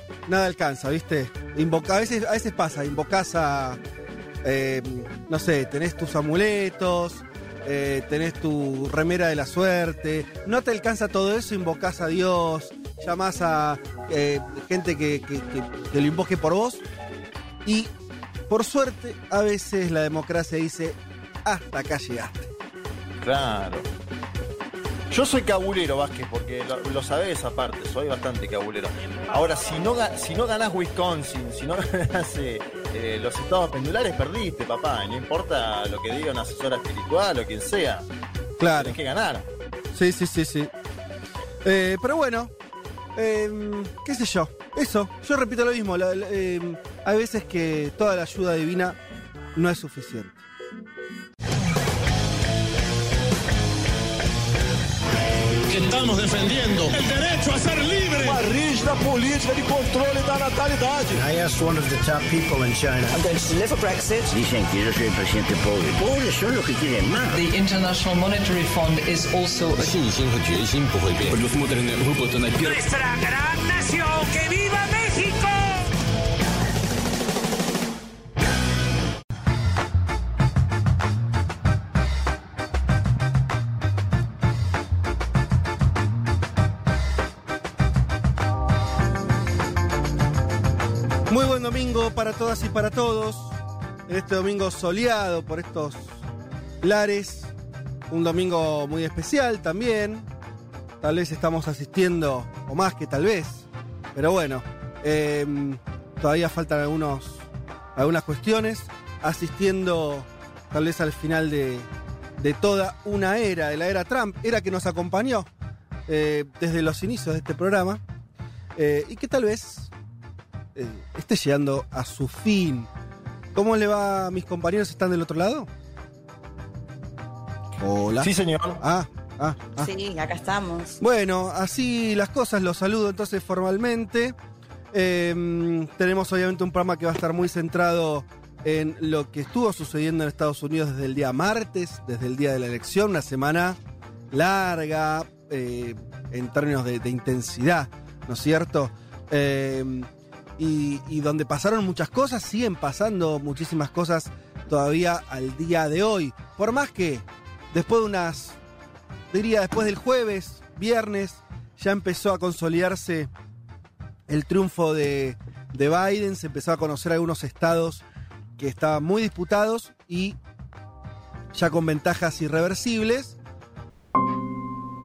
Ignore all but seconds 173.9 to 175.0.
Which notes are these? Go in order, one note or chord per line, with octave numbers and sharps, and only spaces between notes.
B2 G3 C4 C6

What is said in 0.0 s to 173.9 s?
nada alcanza, ¿viste? Invoca, a, veces, a veces pasa, invocás a. eh, no sé, tenés tus amuletos, eh, tenés tu remera de la suerte. No te alcanza todo eso, invocás a Dios, llamás a eh, gente que, que- que- que lo invoque por vos. Y por suerte, a veces la democracia dice: hasta acá llegaste. Claro. Yo soy cabulero, Vázquez, porque lo, lo sabés aparte, soy bastante cabulero. Ahora, si no, si no ganás Wisconsin, si no ganás eh, eh, los estados pendulares, perdiste, papá. No importa lo que diga una asesora espiritual o quien sea. Claro. Tenés que ganar. Sí, sí, sí, sí. Eh, pero bueno, eh, qué sé yo. Eso, yo repito lo mismo. la- la- eh, hay veces que toda la ayuda divina no es suficiente. que estamos defendiendo el derecho a ser libre. Uma rígida política de controle da natalidade. I asked one of the top people in China. I'm going to deliver Brexit. Dicen que yo soy el presidente pobre. Pobres son los que quieren más. The International Monetary Fund is also. Pues, pues, Nuestra gran nación, que viva México. Muy buen domingo para todas y para todos. En este domingo soleado por estos lares. Un domingo muy especial también. Tal vez estamos asistiendo, o más que tal vez. Pero bueno, eh, todavía faltan algunos, algunas cuestiones. Asistiendo tal vez al final de, de toda una era, de la era Trump, era que nos acompañó eh, desde los inicios de este programa. eh, y que tal vez eh, esté llegando a su fin. ¿Cómo le va a mis compañeros? ¿Están del otro lado? Hola. Sí, señor. Ah, Ah, ah. Sí, acá estamos. Bueno, así las cosas, los saludo entonces formalmente. Eh, tenemos obviamente un programa que va a estar muy centrado en lo que estuvo sucediendo en Estados Unidos desde el día martes, desde el día de la elección, una semana larga eh, en términos de, de intensidad, ¿no es cierto? Eh, y, y donde pasaron muchas cosas, siguen pasando muchísimas cosas todavía al día de hoy. Por más que después de unas, diría después del jueves, viernes, ya empezó a consolidarse el triunfo de, de Biden, se empezó a conocer algunos estados que estaban muy disputados y ya con ventajas irreversibles.